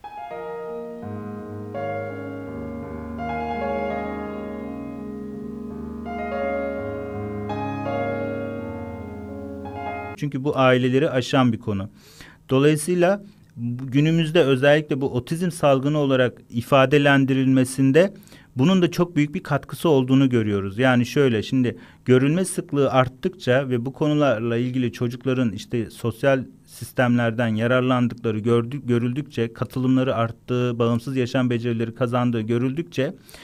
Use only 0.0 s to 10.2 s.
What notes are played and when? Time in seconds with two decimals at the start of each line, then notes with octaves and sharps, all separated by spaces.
0.04 G#5
0.17 F5
0.30 F3 A#4 D#5
0.67 A#3
1.02 G#2
1.39 G#2
1.75 D#3 C#5 F5
2.10 C#4
2.47 D#2
2.82 D#2
3.18 D#3 F5
3.29 G#5
3.40 F5
3.50 G#3 G#5
3.61 C#5 F5
3.79 F5
3.90 C#4 D#5 G#5
4.26 D#2
4.62 C#3
4.98 G#3
5.34 D#2
5.70 D#2
6.06 G#3 F5
6.18 D#5
6.31 C#5 F5
6.42 C#4
6.78 G#2
7.14 G#2
7.49 C#3 D#5 G#5
7.85 A#3 C#5 F5
8.21 C#4
8.58 F2
8.94 G#3
9.29 C#4
9.65 G#2 G#5
9.76 F5
9.86 D#5 G#5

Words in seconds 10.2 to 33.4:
Çünkü bu aileleri aşan bir konu. Dolayısıyla günümüzde özellikle bu otizm salgını olarak ifadelendirilmesinde bunun da çok büyük bir katkısı olduğunu görüyoruz. Yani şöyle şimdi görülme sıklığı arttıkça ve bu konularla ilgili çocukların işte sosyal sistemlerden yararlandıkları gördük, görüldükçe, katılımları arttığı, bağımsız yaşam becerileri kazandığı görüldükçe